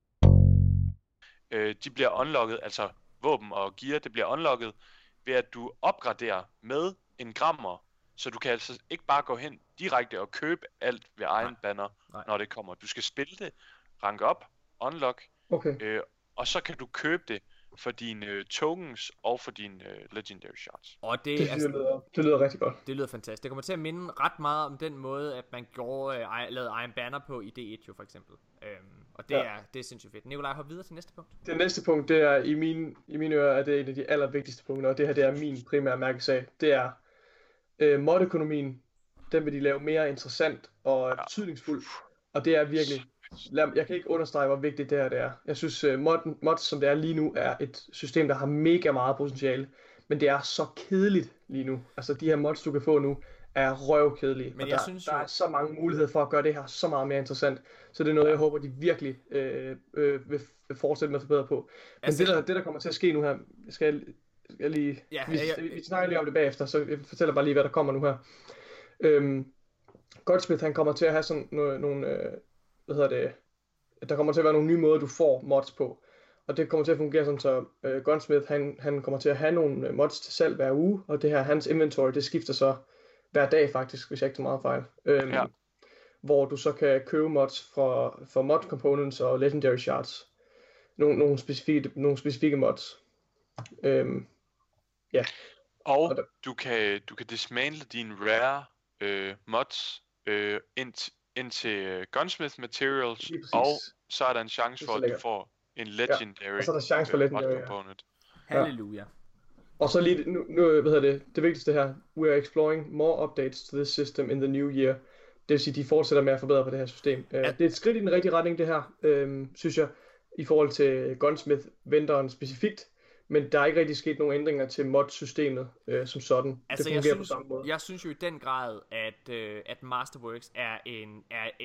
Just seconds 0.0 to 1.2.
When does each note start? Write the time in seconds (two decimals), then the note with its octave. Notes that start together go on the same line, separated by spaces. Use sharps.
0.23 F#1